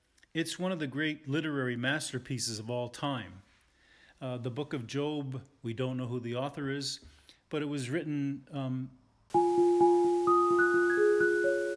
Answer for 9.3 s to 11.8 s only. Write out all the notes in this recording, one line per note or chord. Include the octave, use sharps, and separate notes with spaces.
F4 G#5
F4
F4 G#5
F4
F4 D#6
F4
F#6
F4
G#6
G#4
F4 F#6
C#5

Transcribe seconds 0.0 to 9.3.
it's one of the great literary masterpieces of all time. Uh, the book of Job, we don't know who the author is, but it was written um,